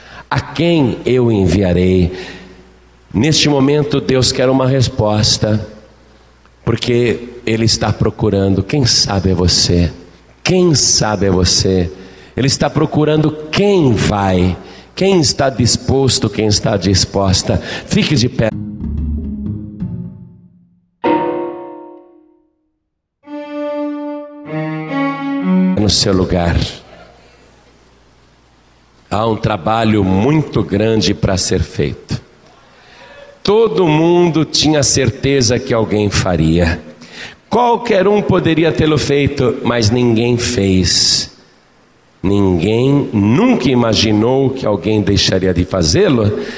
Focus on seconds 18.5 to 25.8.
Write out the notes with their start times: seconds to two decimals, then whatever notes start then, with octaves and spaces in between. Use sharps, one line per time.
18.52 G#2
18.80 D1 D2
18.97 D2 B3
19.22 G#3 C#4
19.46 G#2
19.80 B2 F3
21.04 D#4 F4 B4 C#5 F#5 A#5
23.29 D4
24.46 D#3
24.88 C#4
25.38 F#3